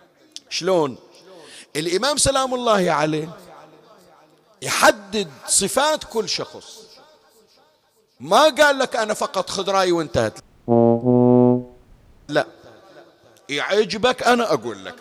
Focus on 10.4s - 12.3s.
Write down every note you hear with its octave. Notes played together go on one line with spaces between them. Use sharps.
A#2
B2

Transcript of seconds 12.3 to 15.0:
لا. يعجبك أنا أقول لك.